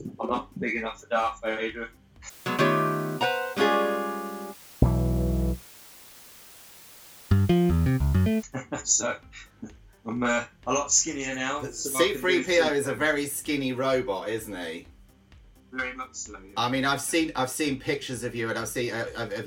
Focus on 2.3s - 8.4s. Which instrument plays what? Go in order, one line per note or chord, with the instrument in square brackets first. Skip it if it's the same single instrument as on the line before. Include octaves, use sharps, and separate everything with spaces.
[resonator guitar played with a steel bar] F#3 G#3 B3
D#3 A3 B3 F4 G4 C#5
B4 C5 F#5 A#5
G3 G#3 C#4 F4 G#4
[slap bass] B1 B2 E3
[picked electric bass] G2
F3
E2
C3
C#2
F#2
A3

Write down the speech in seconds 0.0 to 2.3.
I'm not big enough for Darth Vader,